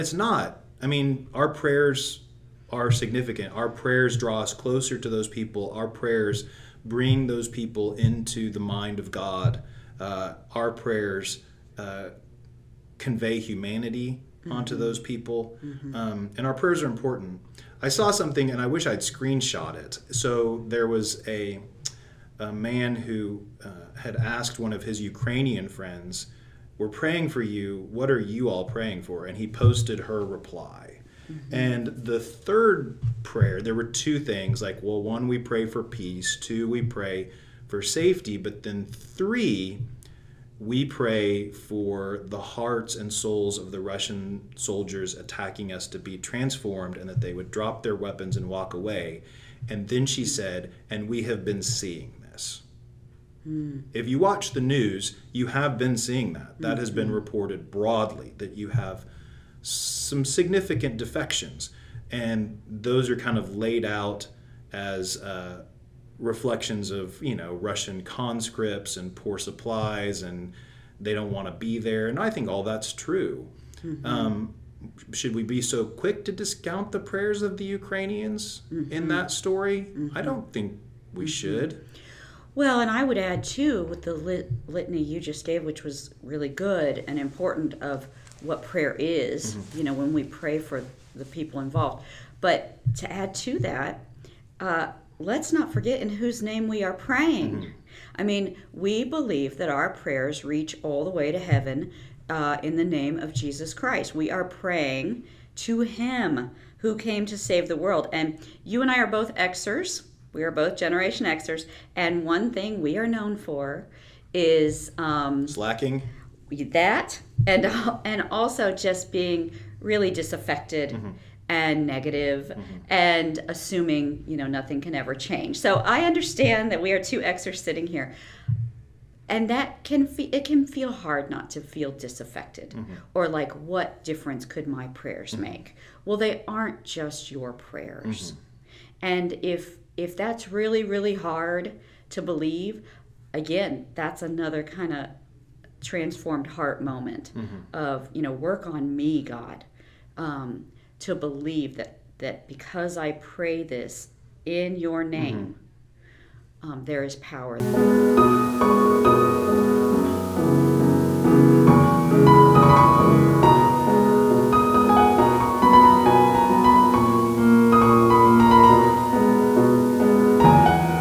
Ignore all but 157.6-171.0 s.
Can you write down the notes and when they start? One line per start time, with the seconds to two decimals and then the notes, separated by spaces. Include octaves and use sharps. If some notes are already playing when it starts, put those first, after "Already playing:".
Already playing: B2 G#3 B3
157.74 G#3 B3
158.17 B2 D#6
158.61 G#3 B3 C#6
159.05 B2 D#6
159.48 G#3 B3
159.92 F#2
160.36 C#3 E3 B3
160.80 F#2
161.24 C#3 E3 B3
161.67 E2 C#6
162.11 C#3 E3 G#3
162.27 B5
162.55 E2 D#6
162.63 C#6
162.69 B5
162.76 C#6
162.99 C#3 E3 G#3
163.43 B2 A#5
163.87 G#3 B3
164.31 B2
164.53 D#6
164.74 G#3 B3 D#6
164.89 G#5
164.97 F#5
165.18 B2 A#5
165.40 C#6
165.62 F#3 B3 B5
165.73 B5
165.84 A#5
166.06 B2 G#5
166.35 A#5
166.50 F#3 B3
166.64 B5
166.94 A#2 C#6
167.38 A#3
167.72 D#6
167.81 A#2 C#6
168.10 B5
168.25 A#3
168.40 A#5
168.51 B5
168.64 A#5
168.69 B2
169.13 G#3 B3
169.56 B2
170.00 G#3 B3
170.40 A#5
170.44 E2 G#5
170.66 F#5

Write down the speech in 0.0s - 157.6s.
it's not. I mean, our prayers are significant. Our prayers draw us closer to those people. Our prayers bring those people into the mind of God. Uh, our prayers uh, convey humanity onto mm-hmm. those people. Mm-hmm. Um, and our prayers are important. I saw something and I wish I'd screenshot it. So there was a, a man who uh, had asked one of his Ukrainian friends, We're praying for you. What are you all praying for? And he posted her reply. Mm-hmm. And the third prayer, there were two things like, well, one, we pray for peace, two, we pray for safety, but then three, we pray for the hearts and souls of the Russian soldiers attacking us to be transformed and that they would drop their weapons and walk away. And then she said, and we have been seeing this. Mm. If you watch the news, you have been seeing that. That mm-hmm. has been mm-hmm. reported broadly that you have some significant defections. And those are kind of laid out as uh, reflections of you know Russian conscripts and poor supplies and they don't want to be there and I think all that's true. Mm-hmm. Um, should we be so quick to discount the prayers of the Ukrainians mm-hmm. in that story? Mm-hmm. I don't think we mm-hmm. should. Well, and I would add too with the lit- litany you just gave, which was really good and important of what prayer is. Mm-hmm. You know, when we pray for the people involved, but to add to that. Uh, let's not forget in whose name we are praying. Mm-hmm. I mean, we believe that our prayers reach all the way to heaven uh, in the name of Jesus Christ. We are praying to Him who came to save the world. And you and I are both Xers. We are both Generation Xers. And one thing we are known for is um, slacking. That and and also just being really disaffected. Mm-hmm and negative mm-hmm. and assuming you know nothing can ever change. So i understand that we are two exers sitting here. And that can fe- it can feel hard not to feel disaffected mm-hmm. or like what difference could my prayers mm-hmm. make? Well they aren't just your prayers. And if if that's really really hard to believe again that's another kind of transformed heart moment of you know work on me god. Um, to believe that that because i pray this in your mm-hmm. name um, there is power